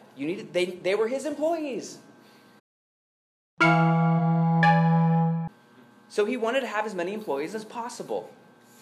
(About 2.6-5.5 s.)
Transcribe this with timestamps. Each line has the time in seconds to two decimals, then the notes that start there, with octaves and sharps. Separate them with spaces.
3.60 E3 E4 F5 C#7
4.20 E3
4.63 D5 G#5